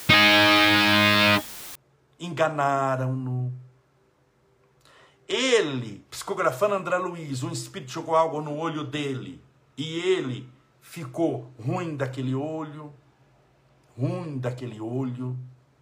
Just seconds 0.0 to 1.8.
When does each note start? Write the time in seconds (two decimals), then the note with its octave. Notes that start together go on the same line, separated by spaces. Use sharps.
0.10 D#4 G#4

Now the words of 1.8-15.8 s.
enganaram-no. Ele, psicografando André Luiz, um espírito jogou algo no olho dele e ele ficou ruim daquele olho, ruim daquele olho.